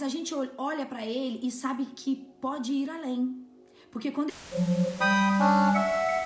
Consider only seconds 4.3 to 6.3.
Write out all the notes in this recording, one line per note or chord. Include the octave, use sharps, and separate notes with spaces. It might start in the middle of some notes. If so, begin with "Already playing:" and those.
F3 F#3
G3 G5 B5 D#6
C#4 D4
E5 F#5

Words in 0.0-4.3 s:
a gente ol- olha para ele e sabe que pode ir além. Porque quando